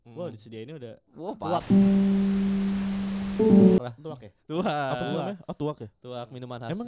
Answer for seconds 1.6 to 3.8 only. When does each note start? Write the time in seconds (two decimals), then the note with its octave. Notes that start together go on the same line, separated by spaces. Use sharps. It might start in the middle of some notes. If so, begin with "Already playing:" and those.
1.70 G3
3.39 A3
3.50 G3
3.60 F#3